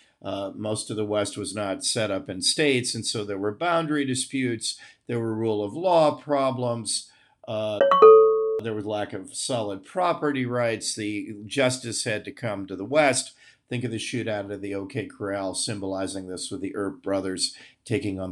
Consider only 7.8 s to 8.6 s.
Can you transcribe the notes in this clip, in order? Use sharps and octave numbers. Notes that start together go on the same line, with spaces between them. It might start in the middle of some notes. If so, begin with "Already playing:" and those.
C#5
C#6
A4